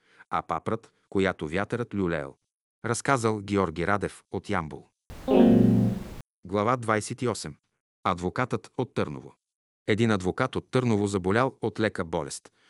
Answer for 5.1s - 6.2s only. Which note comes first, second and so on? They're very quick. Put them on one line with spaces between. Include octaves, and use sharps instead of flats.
C4 G#3 F#3 A#3 A#2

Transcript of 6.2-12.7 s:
Глава 28. Адвокатът от Търново. Един адвокат от Търново заболял от лека болест,